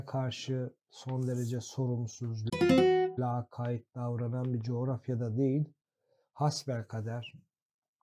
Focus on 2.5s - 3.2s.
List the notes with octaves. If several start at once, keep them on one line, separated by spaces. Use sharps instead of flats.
B4
F4
C4
F#4